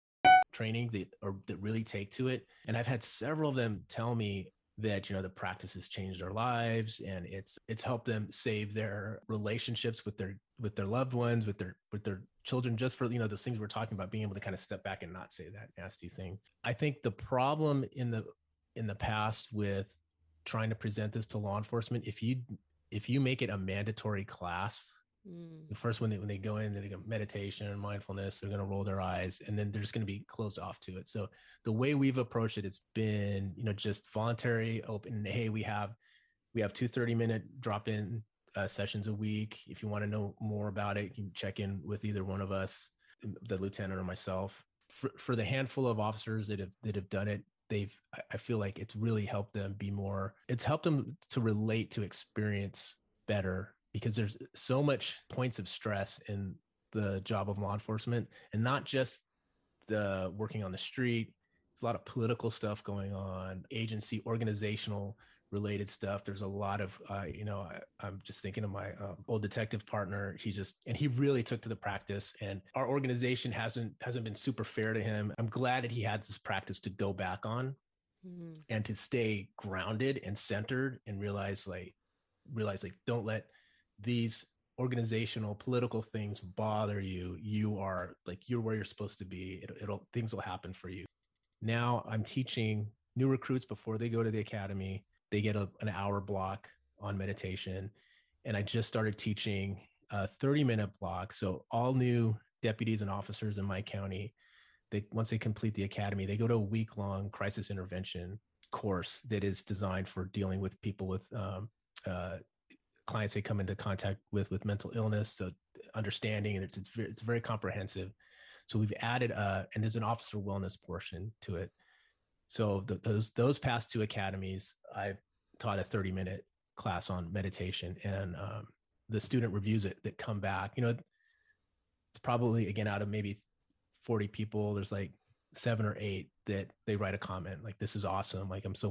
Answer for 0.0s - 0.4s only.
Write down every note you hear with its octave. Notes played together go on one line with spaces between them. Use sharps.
F#5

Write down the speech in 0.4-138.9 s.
training that or that really take to it. And I've had several of them tell me that you know the practice has changed their lives and it's it's helped them save their relationships with their with their loved ones with their with their children just for you know those things we're talking about being able to kind of step back and not say that nasty thing i think the problem in the in the past with trying to present this to law enforcement if you if you make it a mandatory class Mm. First, when they when they go in, they go meditation and mindfulness, they're going to roll their eyes, and then they're just going to be closed off to it. So the way we've approached it, it's been you know just voluntary, open. Hey, we have we have two 30 minute drop in uh, sessions a week. If you want to know more about it, you can check in with either one of us, the lieutenant or myself. For, for the handful of officers that have that have done it, they've I feel like it's really helped them be more. It's helped them to relate to experience better because there's so much points of stress in the job of law enforcement and not just the working on the street there's a lot of political stuff going on agency organizational related stuff. There's a lot of uh, you know I, am just thinking of my um, old detective partner. He just and he really took to the practice and our organization hasn't hasn't been super fair to him. I'm glad that he had this practice to go back on mm-hmm. and to stay grounded and centered and realize like realize like don't let these organizational political things bother you. You are like you're where you're supposed to be. It, it'll things will happen for you. Now i'm teaching new recruits before they go to the academy they get a, an hour block on meditation. And i just started teaching a 30 minute block. So all new deputies and officers in my county they once they complete the academy they go to a week long crisis intervention course that is designed for dealing with people with um, uh, clients they come into contact with with mental illness so understanding and it's it's very, it's very comprehensive. So we've added uh and there's an officer wellness portion to it so the, those those past two academies i taught a 30 minute class on meditation and um, the student reviews it that come back you know it's probably again out of maybe 40 people there's like seven or eight that they write a comment like this is awesome like i'm so